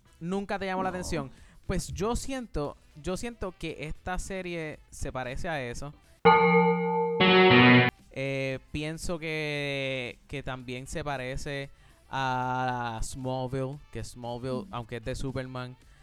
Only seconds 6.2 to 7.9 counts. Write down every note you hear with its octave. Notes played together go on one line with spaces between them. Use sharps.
F3 A#4 A5
F#3
B2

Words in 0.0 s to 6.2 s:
nunca te llamó la atención. Pues yo siento, yo siento que esta serie se parece a eso.